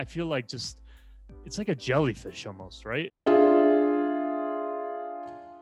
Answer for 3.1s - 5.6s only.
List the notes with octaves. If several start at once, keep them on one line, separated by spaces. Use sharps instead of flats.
D4 F4 G#4 E5